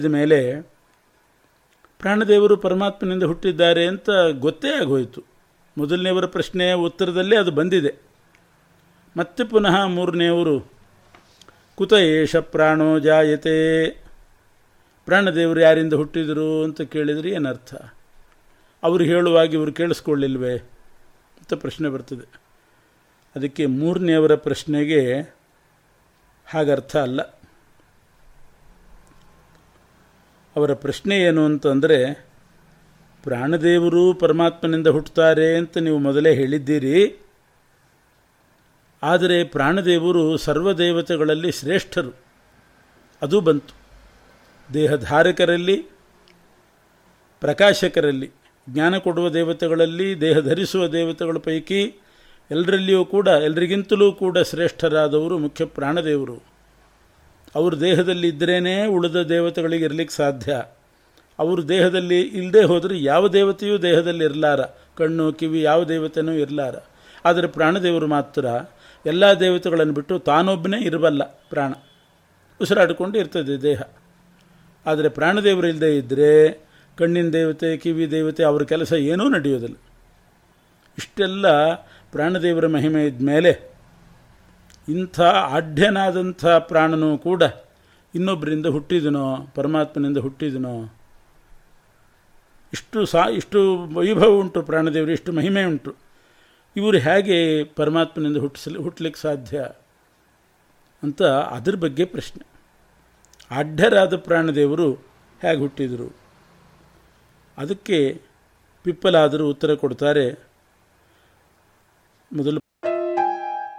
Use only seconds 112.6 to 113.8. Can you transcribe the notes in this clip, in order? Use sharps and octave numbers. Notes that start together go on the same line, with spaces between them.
F4 D#5 E5
G5 G#5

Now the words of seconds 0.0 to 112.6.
ಮೇಲೆ ಪ್ರಾಣದೇವರು ಪರಮಾತ್ಮನಿಂದ ಹುಟ್ಟಿದ್ದಾರೆ ಅಂತ ಗೊತ್ತೇ ಆಗೋಯಿತು. ಮೊದಲನೆಯವರ ಪ್ರಶ್ನೆಯ ಉತ್ತರದಲ್ಲೇ ಅದು ಬಂದಿದೆ. ಮತ್ತೆ ಪುನಃ ಮೂರನೆಯವರು ಕುತ ಏಷ ಪ್ರಾಣೋ ಜಾಯತೆ. ಪ್ರಾಣದೇವರು ಯಾರಿಂದ ಹುಟ್ಟಿದರು ಅಂತ ಕೇಳಿದರೆ ಏನರ್ಥ? ಅವರು ಹೇಳುವಾಗ ಇವರು ಕೇಳಿಸ್ಕೊಳ್ಳಿಲ್ವೇ ಅಂತ ಪ್ರಶ್ನೆ ಬರ್ತದೆ. ಅದಕ್ಕೆ ಮೂರನೆಯವರ ಪ್ರಶ್ನೆಗೆ ಹಾಗರ್ಥ ಅಲ್ಲ. ಅವರ ಪ್ರಶ್ನೆ ಏನು ಅಂತಂದರೆ, ಪ್ರಾಣದೇವರು ಪರಮಾತ್ಮನಿಂದ ಹುಟ್ಟುತ್ತಾರೆ ಅಂತ ನೀವು ಮೊದಲೇ ಹೇಳಿದ್ದೀರಿ. ಆದರೆ ಪ್ರಾಣದೇವರು ಸರ್ವದೇವತೆಗಳಲ್ಲಿ ಶ್ರೇಷ್ಠರು. ಅದು ಬಂತು. ದೇಹಧಾರಕರಲ್ಲಿ, ಪ್ರಕಾಶಕರಲ್ಲಿ, ಜ್ಞಾನ ಕೊಡುವ ದೇವತೆಗಳಲ್ಲಿ, ದೇಹ ಧರಿಸುವ ದೇವತೆಗಳ ಪೈಕಿ ಎಲ್ಲರಲ್ಲಿಯೂ ಕೂಡ, ಎಲ್ರಿಗಿಂತಲೂ ಕೂಡ ಶ್ರೇಷ್ಠರಾದವರು ಮುಖ್ಯ ಪ್ರಾಣದೇವರು. ಅವರು ದೇಹದಲ್ಲಿ ಇದ್ದರೇನೇ ಉಳಿದ ದೇವತೆಗಳಿಗೆ ಇರಲಿಕ್ಕೆ ಸಾಧ್ಯ. ಅವರು ದೇಹದಲ್ಲಿ ಇಲ್ಲದೆ ಹೋದರೆ ಯಾವ ದೇವತೆಯೂ ದೇಹದಲ್ಲಿ ಇರಲಾರ. ಕಣ್ಣು, ಕಿವಿ, ಯಾವ ದೇವತೆಯೂ ಇರಲಾರ. ಆದರೆ ಪ್ರಾಣದೇವರು ಮಾತ್ರ ಎಲ್ಲ ದೇವತೆಗಳನ್ನು ಬಿಟ್ಟು ತಾನೊಬ್ಬನೇ ಇರಬಲ್ಲ ಪ್ರಾಣ. ಉಸಿರಾಡಿಕೊಂಡು ಇರ್ತದೆ ದೇಹ. ಆದರೆ ಪ್ರಾಣದೇವರು ಇಲ್ಲದೆ ಇದ್ದರೆ ಕಣ್ಣಿನ ದೇವತೆ, ಕಿವಿ ದೇವತೆ ಅವರ ಕೆಲಸ ಏನೂ ನಡೆಯೋದಿಲ್ಲ ಇಷ್ಟೆಲ್ಲ ಪ್ರಾಣದೇವರ ಮಹಿಮೆ ಇದ್ಮೇಲೆ ಇಂಥ ಆಢ್ಯನಾದಂಥ ಪ್ರಾಣನೂ ಕೂಡ ಇನ್ನೊಬ್ಬರಿಂದ ಹುಟ್ಟಿದನೋ, ಪರಮಾತ್ಮನಿಂದ ಹುಟ್ಟಿದನೋ, ಇಷ್ಟು ಸಾ, ಇಷ್ಟು ವೈಭವ ಉಂಟು ಪ್ರಾಣದೇವರು ಇಷ್ಟು ಮಹಿಮೆ ಉಂಟು. ಇವರು ಹೇಗೆ ಪರಮಾತ್ಮನಿಂದ ಹುಟ್ಟಿಸಲಿ ಹುಟ್ಟಲಿಕ್ಕೆ ಸಾಧ್ಯ ಅಂತ ಅದ್ರ ಬಗ್ಗೆ ಪ್ರಶ್ನೆ. ಅಡ್ಡರಾದ ಪ್ರಾಣದೇವರು ಹೇಗೆ ಹುಟ್ಟಿದರು? ಅದಕ್ಕೆ ಪಿಪ್ಪಲಾದರೂ ಉತ್ತರ ಕೊಡ್ತಾರೆ. ಮೊದಲು